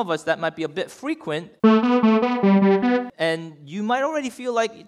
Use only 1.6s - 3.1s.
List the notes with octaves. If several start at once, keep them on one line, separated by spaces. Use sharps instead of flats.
A3
B3
A3
B3
G3
G3
B3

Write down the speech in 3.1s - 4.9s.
and you might already feel like